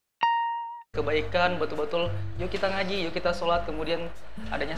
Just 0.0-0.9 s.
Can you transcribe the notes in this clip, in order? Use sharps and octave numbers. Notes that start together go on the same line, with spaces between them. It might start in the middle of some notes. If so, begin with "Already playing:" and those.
A#5